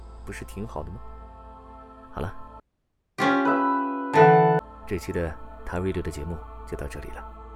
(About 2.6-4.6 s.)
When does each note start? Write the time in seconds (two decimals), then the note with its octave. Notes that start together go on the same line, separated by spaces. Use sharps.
3.18 C#4 F4 G4
3.45 B4 E5
4.13 D3 E3 F#5 A5